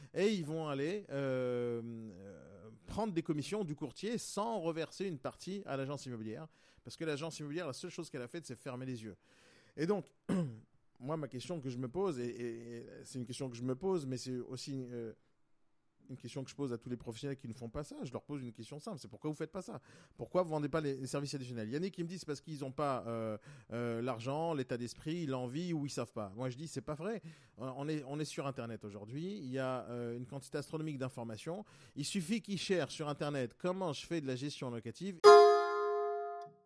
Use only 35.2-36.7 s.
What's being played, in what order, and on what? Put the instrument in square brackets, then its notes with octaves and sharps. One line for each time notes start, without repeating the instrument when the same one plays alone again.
[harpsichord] F4 G#4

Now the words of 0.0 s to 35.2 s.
et ils vont aller prendre des commissions du courtier sans reverser une partie à l'agence immobilière. Parce que l'agence immobilière, la seule chose qu'elle a faite, c'est fermer les yeux. Et donc, moi, ma question que je me pose, et, c'est une question que je me pose, mais c'est aussi une question que je pose à tous les professionnels qui ne font pas ça. Je leur pose une question simple. C'est pourquoi vous faites pas ça? Pourquoi vous vendez pas les, services additionnels? Yannick qui me dit c'est parce qu'ils n'ont pas euh, euh, l'argent, l'état d'esprit, l'envie ou ils savent pas. Moi je dis c'est pas vrai. Euh, on est on est sur Internet aujourd'hui. Il y a une quantité astronomique d'informations. Il suffit qu'ils cherchent sur Internet comment je fais de la gestion locative.